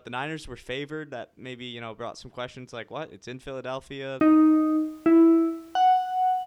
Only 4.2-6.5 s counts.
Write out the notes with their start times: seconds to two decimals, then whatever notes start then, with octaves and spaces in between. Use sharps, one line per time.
4.21 D#4
5.06 E4
5.75 F#5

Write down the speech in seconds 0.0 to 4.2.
The Niners were favored. That maybe you know brought some questions like, "What? It's in Philadelphia.